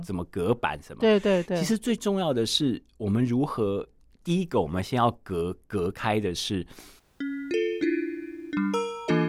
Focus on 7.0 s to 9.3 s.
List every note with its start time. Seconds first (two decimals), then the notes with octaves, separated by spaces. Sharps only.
7.20 C#4
7.51 F4 A4
7.81 D4 E4 F4
8.53 G3 D4
8.74 A#4 A#5 E6
9.08 E3 A#3 D4 F4 A4 D#5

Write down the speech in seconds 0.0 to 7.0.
怎么隔板什么，对对对，其实最重要的是我们如何。第一个，我们先要隔隔开的是